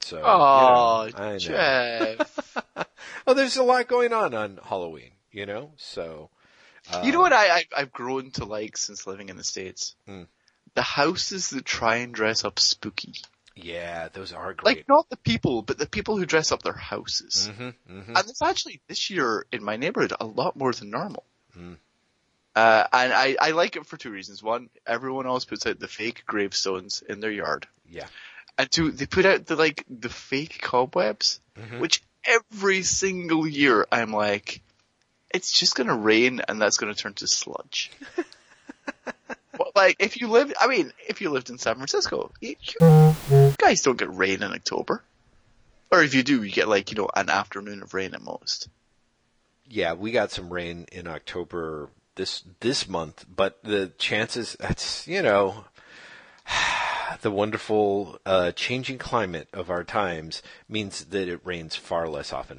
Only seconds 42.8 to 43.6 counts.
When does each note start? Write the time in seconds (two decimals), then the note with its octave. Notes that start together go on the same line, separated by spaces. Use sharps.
42.81 E3
42.89 D#3
43.30 C#3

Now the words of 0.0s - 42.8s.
So, oh, you know, I. Jeff. well, there's a lot going on on Halloween, you know. So, uh, you know what I, I have grown to like since living in the states. Hmm. The houses that try and dress up spooky. Yeah, those are great. Like not the people, but the people who dress up their houses. Mm-hmm, mm-hmm. And it's actually this year in my neighborhood a lot more than normal. Mm. Uh, and I, I like it for two reasons. One, everyone else puts out the fake gravestones in their yard. Yeah. And two, they put out the like the fake cobwebs, Mhm. which every single year I'm like, it's just gonna rain and that's gonna turn to sludge. but like, if you live, I mean, if you lived in San Francisco, you, you